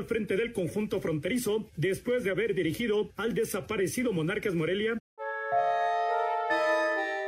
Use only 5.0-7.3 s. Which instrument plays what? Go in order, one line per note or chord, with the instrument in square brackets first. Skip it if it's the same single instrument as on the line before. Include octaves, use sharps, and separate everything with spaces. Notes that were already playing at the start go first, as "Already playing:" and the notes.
[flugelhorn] A4 [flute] C#5
[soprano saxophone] D#5 [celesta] F5
[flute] A#4
[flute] E4 [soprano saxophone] D#5 [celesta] A6
[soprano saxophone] G4 [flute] D#5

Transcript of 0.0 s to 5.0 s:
frente del conjunto fronterizo después de haber dirigido al desaparecido Monarcas Morelia.